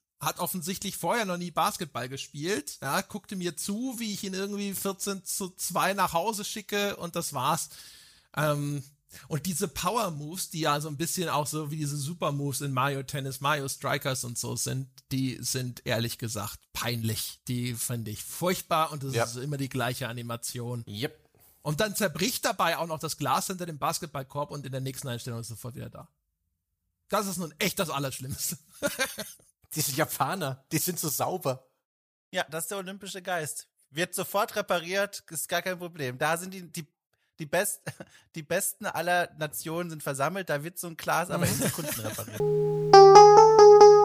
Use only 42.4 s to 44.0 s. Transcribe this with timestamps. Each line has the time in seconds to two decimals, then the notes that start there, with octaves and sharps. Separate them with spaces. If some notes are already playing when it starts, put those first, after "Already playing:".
Already playing: D#3 G#4
42.93 G4
43.15 G#4
43.37 A4
43.59 G#4
43.81 G#4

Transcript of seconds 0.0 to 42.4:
hat offensichtlich vorher noch nie Basketball gespielt, ja, guckte mir zu, wie ich ihn irgendwie 14 zu 2 nach Hause schicke und das war's. Ähm, und diese Power Moves, die ja so ein bisschen auch so wie diese Super Moves in Mario Tennis, Mario Strikers und so sind, die sind ehrlich gesagt peinlich. Die finde ich furchtbar und es Ja. ist immer die gleiche Animation. Yep. Und dann zerbricht dabei auch noch das Glas hinter dem Basketballkorb und in der nächsten Einstellung ist es sofort wieder da. Das ist nun echt das Allerschlimmste. Diese Japaner, die sind so sauber. Ja, das ist der olympische Geist. Wird sofort repariert, ist gar kein Problem. Da sind die, die, die, Best, die Besten aller Nationen sind versammelt, da wird so ein Glas aber in Sekunden repariert.